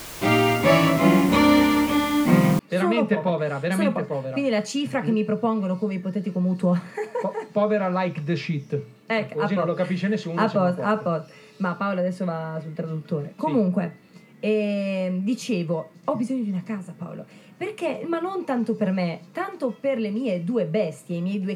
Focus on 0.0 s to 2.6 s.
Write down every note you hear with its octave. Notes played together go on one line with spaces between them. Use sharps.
A#2 D#4 G4 F5
D#3 E3 C#4 C#5 D5 E5
E3 F#3 G3 C#4 F4
D2 C4 D4 A#4 D5
D4
C3 D#3 F3 G3 B3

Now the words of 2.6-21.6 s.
Veramente Sono povera, veramente Sono po- povera. Quindi la cifra che mi propongono come ipotetico mutuo. Po- povera like the shit. Ecco, Così non lo capisce nessuno. A posto, a posto. Ma Paolo adesso va sul traduttore. Comunque, ehm, dicevo, ho bisogno di una casa, Paolo. Perché, ma non tanto per me, tanto per le mie due bestie, i miei due